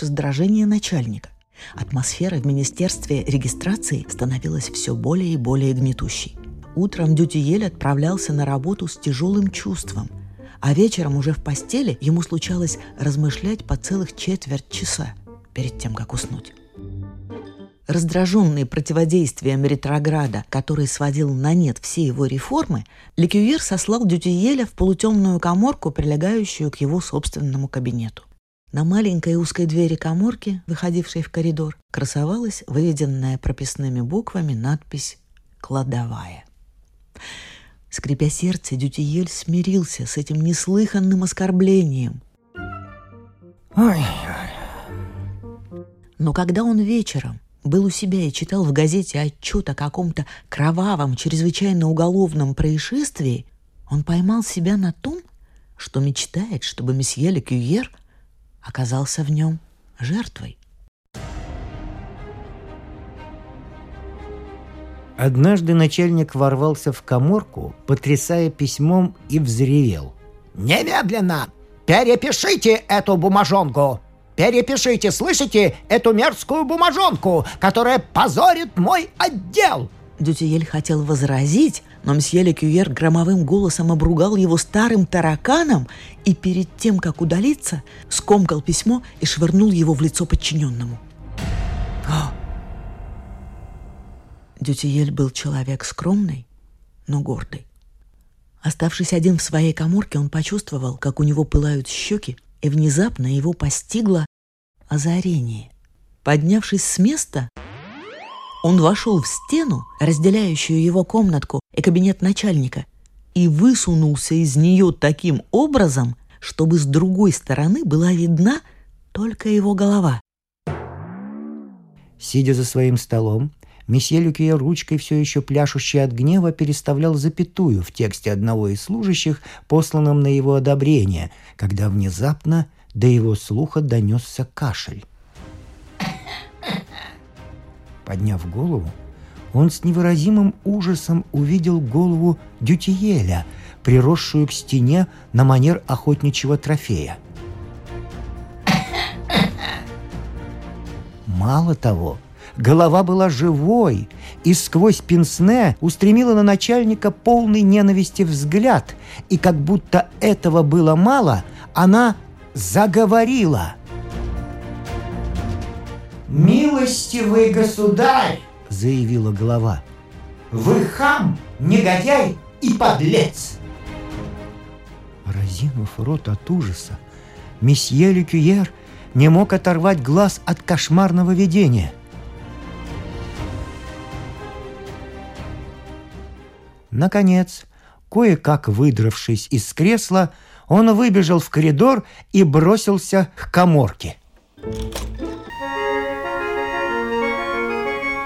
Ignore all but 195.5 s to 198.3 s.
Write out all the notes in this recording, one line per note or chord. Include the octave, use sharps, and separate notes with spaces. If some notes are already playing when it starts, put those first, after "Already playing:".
Already playing: A#5
C#4
G#4
C#4
C#4
F4 A#5
G#4 G#5
C#4 A#5
F4
A#3
A#3
A#5
C#4 C#6
F4
A#3
G#4 D#6
C#4 C#6
C#4 C#6